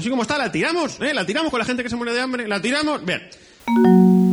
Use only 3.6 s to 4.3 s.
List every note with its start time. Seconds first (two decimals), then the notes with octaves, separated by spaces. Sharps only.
3.68 A#3
3.76 F#4
3.85 F#3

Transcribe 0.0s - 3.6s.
Así como está, la tiramos, ¿eh? La tiramos con la gente que se muere de hambre, la tiramos. Bien.